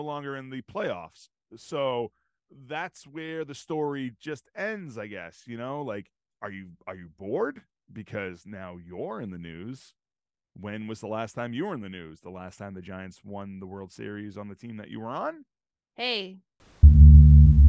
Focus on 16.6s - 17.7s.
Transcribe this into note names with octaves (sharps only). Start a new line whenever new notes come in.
D2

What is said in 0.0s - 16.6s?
longer in the playoffs. So that's where the story just ends, I guess. You know, like are you are you bored because now you're in the news? When was the last time you were in the news? The last time the Giants won the World Series on the team that you were on? hey